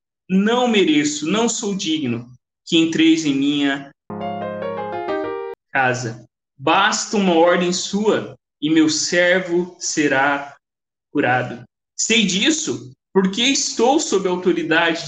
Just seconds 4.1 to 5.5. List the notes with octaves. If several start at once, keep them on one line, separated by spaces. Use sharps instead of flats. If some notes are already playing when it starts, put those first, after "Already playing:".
Already playing: G#2 F3 G#3
C#5 F5
C5 D#5
A#4 C#5
G#4 C5
F4 G#4
D#4 G4
G4 A#4